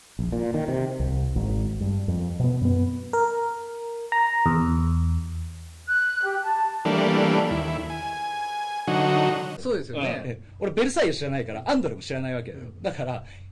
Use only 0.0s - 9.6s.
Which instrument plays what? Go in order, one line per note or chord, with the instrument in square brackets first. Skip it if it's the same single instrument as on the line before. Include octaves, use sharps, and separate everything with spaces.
[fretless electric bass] A#1
A#2
D#3
C3
[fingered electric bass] C2
G#1
G2
F2
B2 B3
F#2 B3
[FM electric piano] A#4
A#5
E2
[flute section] F#6
G4
A5
[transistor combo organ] E3 G3 A3 A#3 D4
D#2 E4
G#5
D3 F#3 D#4 F#4